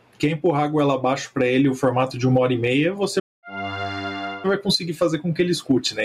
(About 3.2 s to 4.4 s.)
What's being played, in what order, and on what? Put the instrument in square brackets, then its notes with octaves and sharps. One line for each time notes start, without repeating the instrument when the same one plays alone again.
[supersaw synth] G2 F5